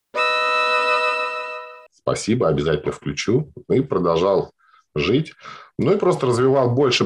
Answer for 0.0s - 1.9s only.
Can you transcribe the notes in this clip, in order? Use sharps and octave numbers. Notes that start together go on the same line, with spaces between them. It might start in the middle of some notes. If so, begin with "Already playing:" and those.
B4 D#5 E6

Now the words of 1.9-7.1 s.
спасибо, обязательно включу. И продолжал жить. Ну и просто развивал больше